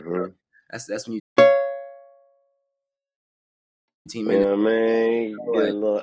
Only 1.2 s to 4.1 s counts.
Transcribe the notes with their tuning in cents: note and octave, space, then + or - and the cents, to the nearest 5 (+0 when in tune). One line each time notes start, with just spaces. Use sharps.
C#5 +5 F5 -25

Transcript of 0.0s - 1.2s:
Mm-hmm. That's that's when you